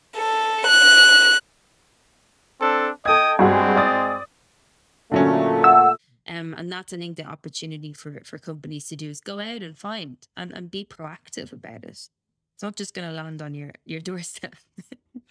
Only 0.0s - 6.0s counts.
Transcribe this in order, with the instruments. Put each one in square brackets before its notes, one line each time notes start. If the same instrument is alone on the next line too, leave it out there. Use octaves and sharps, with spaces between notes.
[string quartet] A4
F#6
[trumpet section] C4 D4 A4
[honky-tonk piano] A4 G#6 [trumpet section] D#5 G5 D#6
[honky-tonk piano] G2 F#4 G#4 [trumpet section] G#3 C4
[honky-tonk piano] D5 D#6 A6
[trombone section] A#2 A3 [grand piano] D3 F#3 C#4
[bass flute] F#5 [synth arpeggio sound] E6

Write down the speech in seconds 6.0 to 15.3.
Um, and that's I think the opportunity for for companies to do is go out and find and, and be proactive about it. It's not just going to land on your your doorstep.